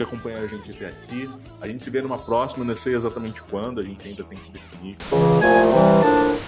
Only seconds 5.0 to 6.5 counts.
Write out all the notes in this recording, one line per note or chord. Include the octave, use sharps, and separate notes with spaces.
C#2 C#3 E3
C2 A#2 F3 A3 G#5
C3 E3 G3
A2 F3 A#3 D4 A5